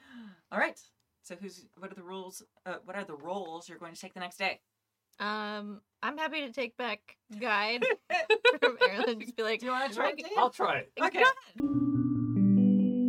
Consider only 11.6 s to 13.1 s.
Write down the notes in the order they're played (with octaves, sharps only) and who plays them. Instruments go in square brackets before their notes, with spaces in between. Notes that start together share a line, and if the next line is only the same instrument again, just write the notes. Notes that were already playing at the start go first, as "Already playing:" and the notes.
Already playing: [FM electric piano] C#4 [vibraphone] D4
[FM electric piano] B2
B2
A#2
G3
B3
B3